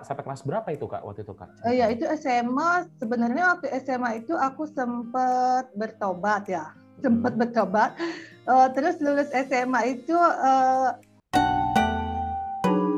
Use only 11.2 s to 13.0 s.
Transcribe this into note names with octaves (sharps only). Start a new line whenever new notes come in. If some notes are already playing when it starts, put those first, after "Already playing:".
F#1 B1 D4 F#4 F#5 G5 A5
E2 A3 G4 F#5
G5
F#3 D4 D#4 G#4 B4